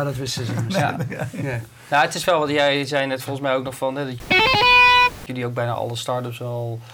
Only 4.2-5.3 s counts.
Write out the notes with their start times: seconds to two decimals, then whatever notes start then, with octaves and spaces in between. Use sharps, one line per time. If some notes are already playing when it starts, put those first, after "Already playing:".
4.32 F#4
4.39 A4
4.47 C5
4.54 G#4
4.62 B4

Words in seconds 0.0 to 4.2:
Ah, dat wisten ze. ja. ja. Nou, het is wel wat jij zei net volgens mij ook nog van, hè, dat